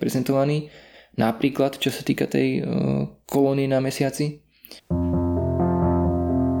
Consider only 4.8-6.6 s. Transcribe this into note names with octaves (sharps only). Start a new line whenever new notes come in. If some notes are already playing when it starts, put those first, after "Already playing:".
F2
F2
C3
F3
F2
F2
C3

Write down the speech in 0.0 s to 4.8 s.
prezentovaný, napríklad čo sa týka tej e, kolónie na mesiaci.